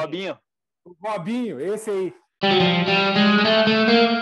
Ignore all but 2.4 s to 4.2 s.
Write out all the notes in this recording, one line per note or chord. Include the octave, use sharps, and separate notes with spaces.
G3
F#3
F3
G3
G#3
G#3
A3
A3
A#3